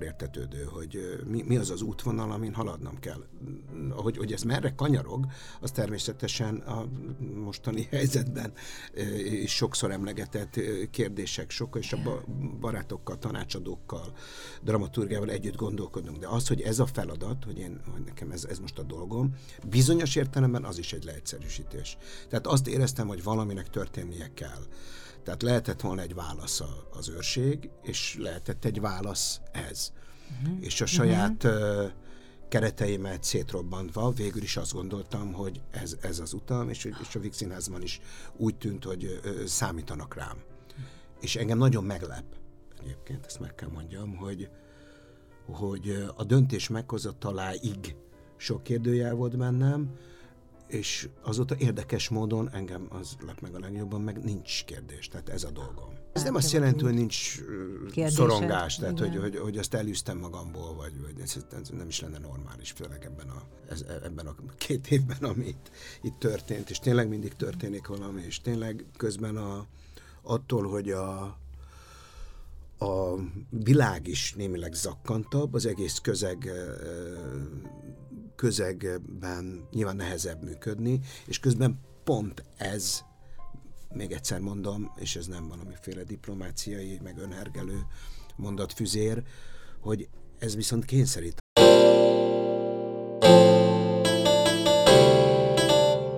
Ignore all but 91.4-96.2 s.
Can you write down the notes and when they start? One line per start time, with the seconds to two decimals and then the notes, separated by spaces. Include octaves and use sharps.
91.57 A#2 G3 C4 D4
93.22 A2 F3 C4
94.05 E4
94.26 D4
94.46 E4
94.66 D4
94.87 D2 C3 G3 C4 E4
95.58 E4
95.69 D4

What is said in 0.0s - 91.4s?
értetődő, hogy mi, mi az az útvonal, amin haladnom kell. Hogy, hogy ez merre kanyarog, az természetesen a mostani helyzetben is sokszor emlegetett kérdések, sok, és a barátokkal, tanácsadókkal, dramaturgiával együtt gondolkodunk. De az, hogy ez a feladat, hogy, én, hogy nekem ez, ez most a dolgom, bizonyos értelemben az is egy leegyszerűsítés. Tehát azt éreztem, hogy valaminek történnie kell. Tehát lehetett volna egy válasz az őrség, és lehetett egy válasz ez. Uh-huh. És a saját uh-huh. kereteimet szétrobbantva végül is azt gondoltam, hogy ez, ez az utam, és, és a Vix Színházban is úgy tűnt, hogy számítanak rám. És engem nagyon meglep, egyébként ezt meg kell mondjam, hogy, hogy a döntés meghozataláig sok kérdőjel volt bennem, és azóta érdekes módon engem az lep meg a legjobban, meg nincs kérdés, tehát ez a dolgom. Ez nem azt jelenti, hogy nincs Kérdésed, szorongás, tehát hogy, hogy, hogy azt elűztem magamból, vagy, vagy ez, ez nem is lenne normális, főleg ebben a, ez, ebben a két évben, ami itt, itt történt, és tényleg mindig történik valami, és tényleg közben a, attól, hogy a, a világ is némileg zakkantabb, az egész közeg közegben nyilván nehezebb működni, és közben pont ez, még egyszer mondom, és ez nem valamiféle diplomáciai, meg önhergelő mondatfüzér, hogy ez viszont kényszerít